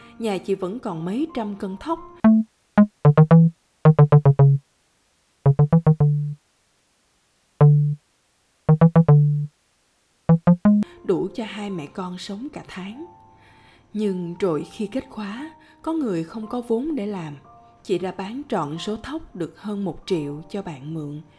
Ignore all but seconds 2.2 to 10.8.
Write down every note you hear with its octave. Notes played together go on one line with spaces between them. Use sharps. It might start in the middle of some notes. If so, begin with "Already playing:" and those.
A3
G#3
D3
D#3
E3
D#3
D3
D3
C#3
C#3
C#3
D3
E3
D#3
D3
D3
D#3
E3
E3
D3
E3
F3
G#3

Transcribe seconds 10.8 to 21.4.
đủ cho hai mẹ con sống cả tháng. Nhưng rồi khi kết khóa, có người không có vốn để làm. Chị đã bán trọn số thóc được hơn một triệu cho bạn mượn